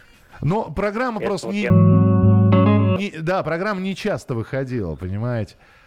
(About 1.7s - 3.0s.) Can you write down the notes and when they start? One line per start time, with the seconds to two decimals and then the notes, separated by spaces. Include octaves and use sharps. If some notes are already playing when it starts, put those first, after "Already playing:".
Already playing: G#2 E3 F#3
1.92 C4
2.23 G#2
2.52 F#3 C#4
2.66 G#3
2.79 F#3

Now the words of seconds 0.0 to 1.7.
Но программа Это просто вот не, я...